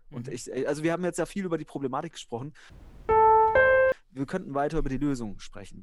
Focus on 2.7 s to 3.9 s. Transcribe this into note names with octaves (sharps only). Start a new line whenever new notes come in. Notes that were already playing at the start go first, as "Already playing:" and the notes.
A4
C5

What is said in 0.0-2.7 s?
Und Mhm. ich, also wir haben jetzt ja viel über die Problematik gesprochen.